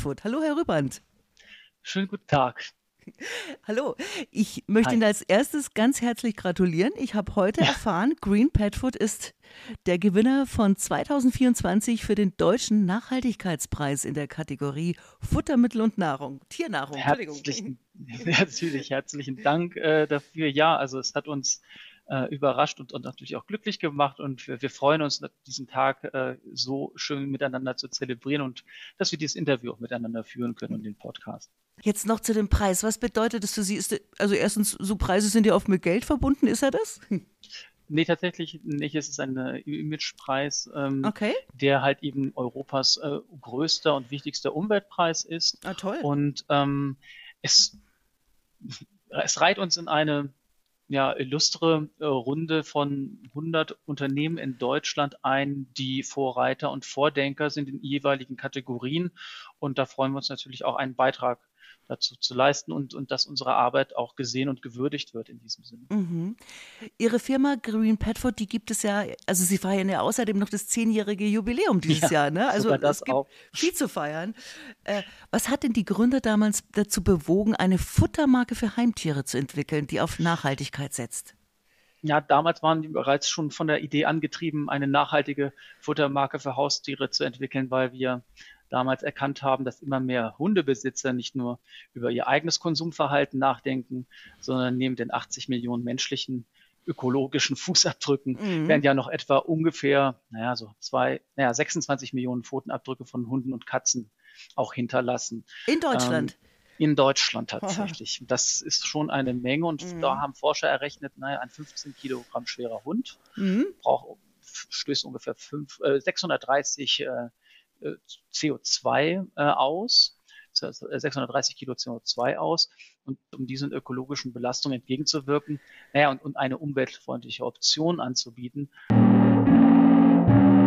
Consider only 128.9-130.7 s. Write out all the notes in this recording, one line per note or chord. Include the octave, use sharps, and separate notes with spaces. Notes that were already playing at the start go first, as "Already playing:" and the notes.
Already playing: A#2 G3 A#3 C#4
F3 A#3 C#4
A#2 G3 C#4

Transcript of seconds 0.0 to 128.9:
Food. Hallo, Herr Rüband. Schönen guten Tag. Hallo, ich möchte Hi. Ihnen als erstes ganz herzlich gratulieren. Ich habe heute ja. erfahren, Green Pet Food ist der Gewinner von 2024 für den deutschen Nachhaltigkeitspreis in der Kategorie Futtermittel und Nahrung, Tiernahrung. Herzlichen, natürlich herzlichen Dank äh, dafür. Ja, also es hat uns äh, überrascht und, und natürlich auch glücklich gemacht. Und wir, wir freuen uns, diesen Tag äh, so schön miteinander zu zelebrieren und dass wir dieses Interview auch miteinander führen können und den Podcast. Jetzt noch zu dem Preis. Was bedeutet das für Sie? Ist, also erstens, so Preise sind ja oft mit Geld verbunden. Ist er das? Nee, tatsächlich nicht. Es ist ein äh, Imagepreis, ähm, okay. der halt eben Europas äh, größter und wichtigster Umweltpreis ist. Ah, toll. Und ähm, es, es reiht uns in eine ja, illustre äh, Runde von 100 Unternehmen in Deutschland ein, die Vorreiter und Vordenker sind in jeweiligen Kategorien. Und da freuen wir uns natürlich auch einen Beitrag dazu zu leisten und, und dass unsere Arbeit auch gesehen und gewürdigt wird in diesem Sinne. Mhm. Ihre Firma Green Petford, die gibt es ja, also Sie feiern ja außerdem noch das zehnjährige Jubiläum dieses ja, Jahr, ne? Also das es gibt auch. viel zu feiern. Äh, was hat denn die Gründer damals dazu bewogen, eine Futtermarke für Heimtiere zu entwickeln, die auf Nachhaltigkeit setzt? Ja, damals waren die bereits schon von der Idee angetrieben, eine nachhaltige Futtermarke für Haustiere zu entwickeln, weil wir damals erkannt haben, dass immer mehr Hundebesitzer nicht nur über ihr eigenes Konsumverhalten nachdenken, sondern neben den 80 Millionen menschlichen ökologischen Fußabdrücken mhm. werden ja noch etwa ungefähr, naja, so zwei, naja, 26 Millionen Pfotenabdrücke von Hunden und Katzen auch hinterlassen. In Deutschland? Ähm, in Deutschland tatsächlich. Aha. Das ist schon eine Menge und mhm. da haben Forscher errechnet, naja, ein 15 Kilogramm schwerer Hund mhm. braucht, stößt ungefähr fünf, äh, 630 äh, CO2 äh, aus, 630 Kilo CO2 aus. Und um diesen ökologischen Belastungen entgegenzuwirken, naja, und, und eine umweltfreundliche Option anzubieten,